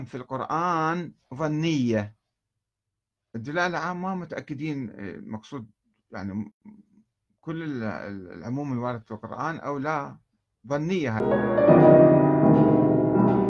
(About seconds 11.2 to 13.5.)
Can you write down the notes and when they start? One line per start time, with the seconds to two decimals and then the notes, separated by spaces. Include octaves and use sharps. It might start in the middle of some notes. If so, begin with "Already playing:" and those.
Already playing: C#2 B2 G#3 A#4
11.31 C#5
11.57 D5
11.67 G1 F2 C3 D#3 F#3 D#5
12.41 E1 D2 C3 D#3 G3
13.15 C2 B2 G3